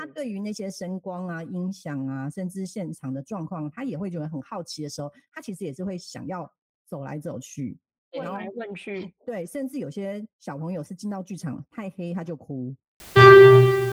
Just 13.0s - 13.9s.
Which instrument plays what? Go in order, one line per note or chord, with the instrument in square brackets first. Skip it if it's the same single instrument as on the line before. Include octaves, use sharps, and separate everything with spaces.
[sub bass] B2 [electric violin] G4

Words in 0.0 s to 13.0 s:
他对于那些声光啊、音响啊，甚至现场的状况，他也会觉得很好奇的时候，他其实也是会想要走来走去，问来问去。对，甚至有些小朋友是进到剧场太黑他就哭。